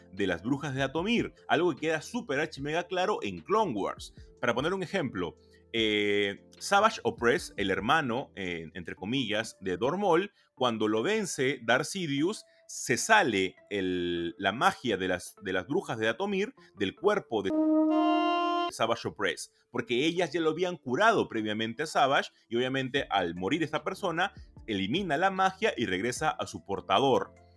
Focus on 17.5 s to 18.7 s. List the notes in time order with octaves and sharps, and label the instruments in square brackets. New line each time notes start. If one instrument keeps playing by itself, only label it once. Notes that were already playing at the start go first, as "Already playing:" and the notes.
Already playing: [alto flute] D#4
[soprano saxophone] F4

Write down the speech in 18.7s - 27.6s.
Savage Opress, porque ellas ya lo habían curado previamente a Savage, y obviamente al morir esta persona, elimina la magia y regresa a su portador.